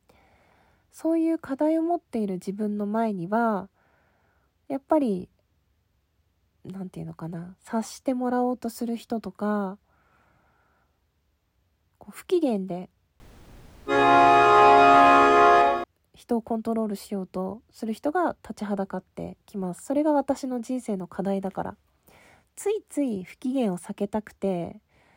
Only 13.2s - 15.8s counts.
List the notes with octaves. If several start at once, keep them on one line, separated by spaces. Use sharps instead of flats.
B2 C#4 F4 G#4 D#6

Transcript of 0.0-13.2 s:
そういう課題を持っている自分の前にはやっぱりなんていうのかな察してもらおうとする人とかこう不機嫌で